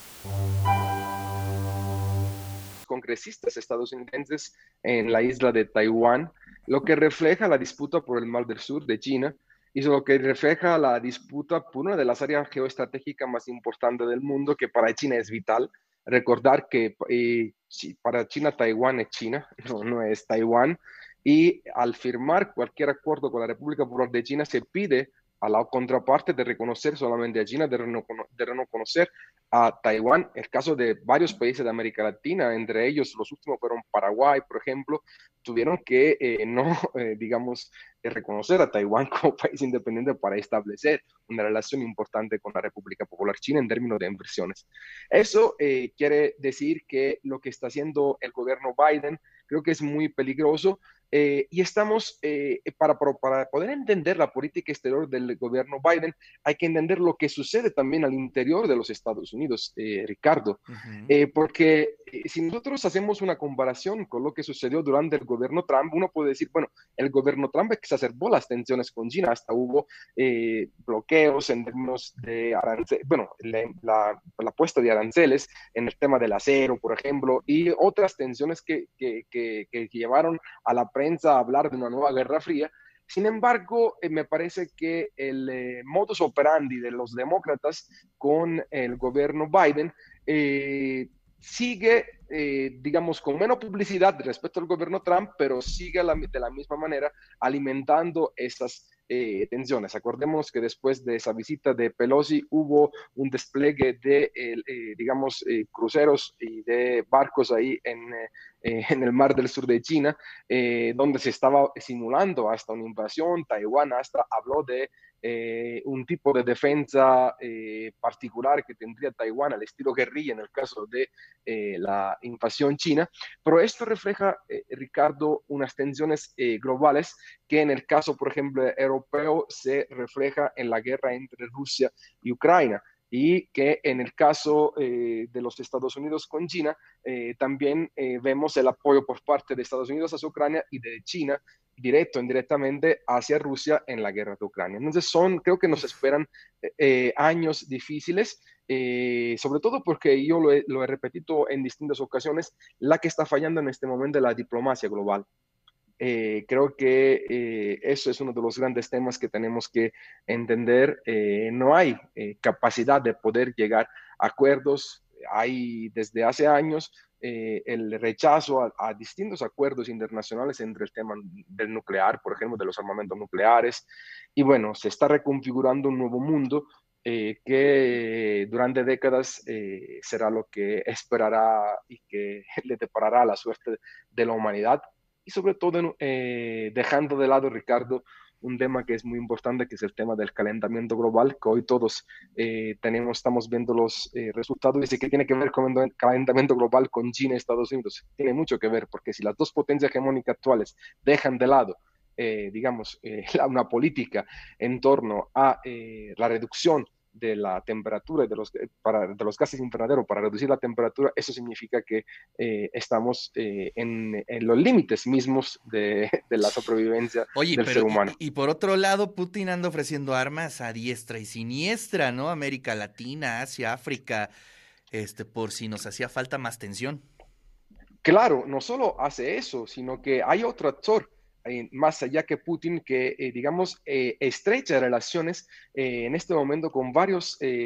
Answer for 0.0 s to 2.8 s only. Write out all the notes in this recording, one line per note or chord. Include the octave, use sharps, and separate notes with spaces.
G2
G5 B5